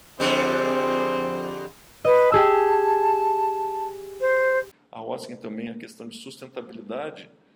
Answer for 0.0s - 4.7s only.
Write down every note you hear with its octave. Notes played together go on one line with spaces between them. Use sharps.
F2 D3 G3 C4 G#4 C6
B4 D#5
G4 G#4 A5 E6
C5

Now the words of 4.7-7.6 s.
A Oscar também a questão de sustentabilidade.